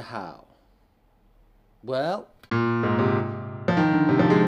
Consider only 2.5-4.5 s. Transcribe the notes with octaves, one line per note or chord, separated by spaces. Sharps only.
A#2
G#2
C3
F3
D#3
D3
C3
F3
G#3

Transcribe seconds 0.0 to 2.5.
Howe? Well,